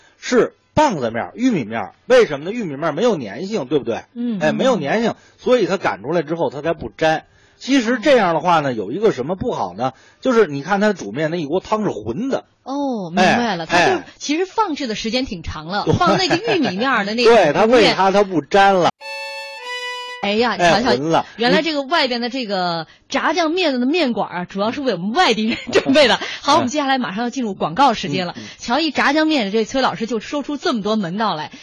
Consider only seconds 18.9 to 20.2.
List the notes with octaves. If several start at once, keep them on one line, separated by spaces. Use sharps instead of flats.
C#5 A5
B4 B5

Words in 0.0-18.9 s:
是。棒子面、玉米面，为什么呢？玉米面没有粘性，对不对？嗯，哎，没有粘性，所以它擀出来之后它才不粘。其实这样的话呢，有一个什么不好呢？就是你看它煮面那一锅汤是浑的。哦，明白了，它就其实放置的时间挺长了， 放那个玉米面的那个 对它为它它不粘了。